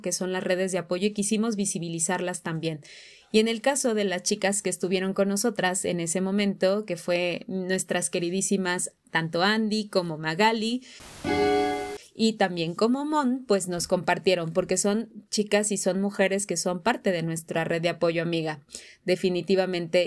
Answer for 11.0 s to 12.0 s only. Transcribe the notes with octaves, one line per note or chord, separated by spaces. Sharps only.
D4 F#4 G#4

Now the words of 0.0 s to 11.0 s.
Que son las redes de apoyo y quisimos visibilizarlas también. Y en el caso de las chicas que estuvieron con nosotras en ese momento, que fue nuestras queridísimas tanto Andy como Magali